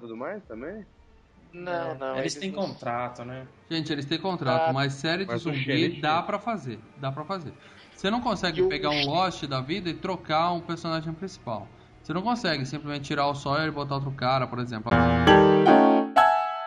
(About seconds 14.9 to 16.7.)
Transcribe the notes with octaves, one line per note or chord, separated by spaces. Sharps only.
E2 A#2
D#3 G3 G4 A4 G#6 F#7
A3 C#4 D#4 F4 F#5 G5
E5 F#5 G#5 A5 E6 G#6